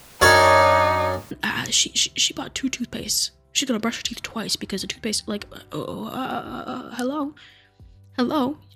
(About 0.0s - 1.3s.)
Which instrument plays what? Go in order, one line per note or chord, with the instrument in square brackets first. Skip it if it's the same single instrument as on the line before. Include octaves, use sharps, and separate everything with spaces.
[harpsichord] F#2 D4 C#5 [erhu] D#4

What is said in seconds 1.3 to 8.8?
An, uh, she, she she bought two toothpastes. She's gonna brush her teeth twice because the toothpaste. Like, uh, uh, uh, hello, hello. You